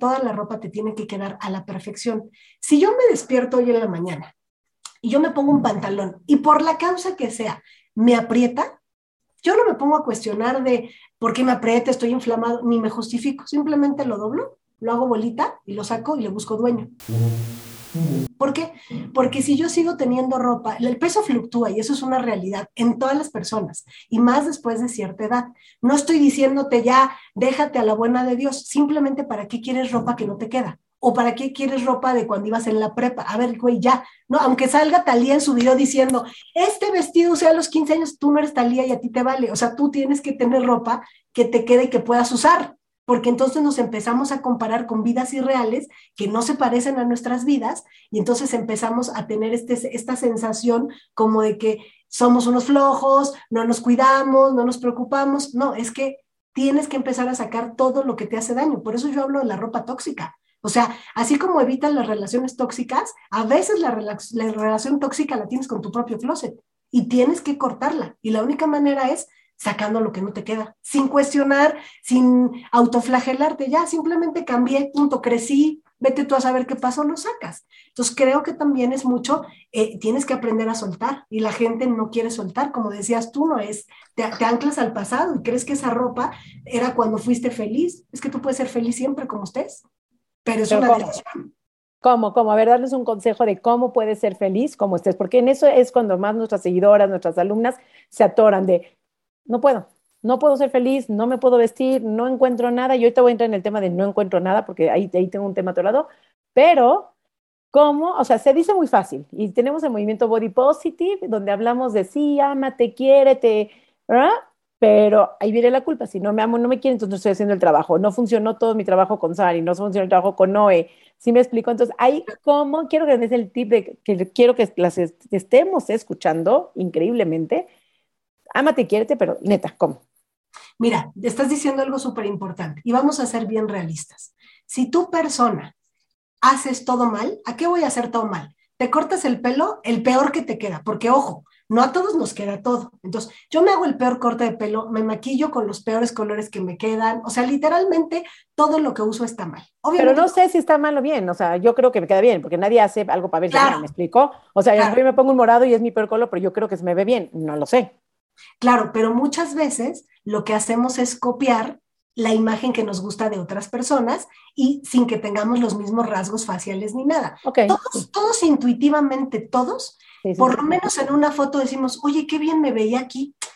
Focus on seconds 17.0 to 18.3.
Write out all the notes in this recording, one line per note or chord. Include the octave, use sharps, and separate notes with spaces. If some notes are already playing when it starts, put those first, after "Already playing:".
A2
A#2
E3
D3
C3